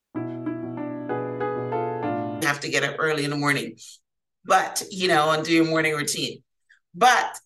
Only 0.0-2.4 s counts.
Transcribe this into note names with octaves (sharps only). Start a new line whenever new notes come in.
B2 E4
E4
B2
D4
B2 G#4 B4
G#4 B4
B2
F4 A4
A2 D4 F4